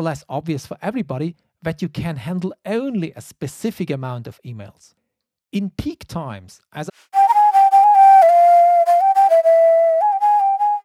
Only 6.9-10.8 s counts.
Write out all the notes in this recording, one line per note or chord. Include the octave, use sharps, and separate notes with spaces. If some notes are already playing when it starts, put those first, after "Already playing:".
G5
A#5
G#5
G5
G5
G#5
G5
E5
F5
F5
G5
G5
E5
E5
G#5
G5
G#5
G5
G#5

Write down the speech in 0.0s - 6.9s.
or less obvious for everybody that you can handle only a specific amount of emails. In peak times, as